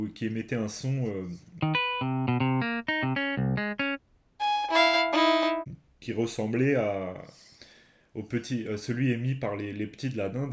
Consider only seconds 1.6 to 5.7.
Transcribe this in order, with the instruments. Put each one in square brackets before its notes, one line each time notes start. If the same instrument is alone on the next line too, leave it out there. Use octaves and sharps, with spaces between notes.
[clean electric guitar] D#3
B4
C3
B2
C3
A#3
D#4
C3
C#4
C2
G#3
C#4
[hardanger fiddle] G#5
E4 F5
D#4 E4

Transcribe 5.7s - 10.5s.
qui ressemblait à, au petit, celui émis par les, les, petits de la dinde.